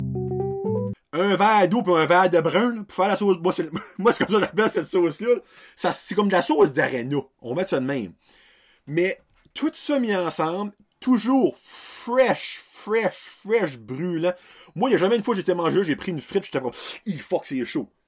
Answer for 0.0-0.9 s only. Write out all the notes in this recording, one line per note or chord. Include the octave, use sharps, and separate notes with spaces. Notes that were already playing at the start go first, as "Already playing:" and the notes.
Already playing: E2 C3 G3
F#4
F#4
G4
A2 G3 A4
B4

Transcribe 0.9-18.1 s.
un verre d'eau pour un verre de brun, pour faire la sauce. Moi, c'est, comme ça que j'appelle cette sauce-là. Ça, c'est comme de la sauce d'arena. On va mettre ça de même. Mais, tout ça mis ensemble, toujours fresh, fresh, fresh, brûlant. Moi, il y a jamais une fois que j'étais mangé, j'ai pris une frite, j'étais comme, il faut que c'est chaud.